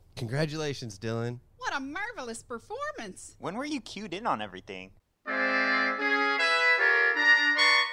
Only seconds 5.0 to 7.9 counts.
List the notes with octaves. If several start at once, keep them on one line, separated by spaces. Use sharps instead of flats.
G#3 C4 F4 C5 D5 E5
C#4 G#4
B4 E5 G#5
F4 G4 A4 A#4 C#5
D4 A#5
B4 D5 A5 A#5 C6 C#6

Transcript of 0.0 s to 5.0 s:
Congratulations, Dylan. What a marvelous performance. When were you cued in on everything?